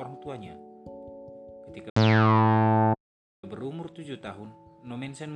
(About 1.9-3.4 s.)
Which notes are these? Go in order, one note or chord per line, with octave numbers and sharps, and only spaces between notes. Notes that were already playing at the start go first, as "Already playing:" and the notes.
A2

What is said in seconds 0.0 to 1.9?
orang tuanya– Ketika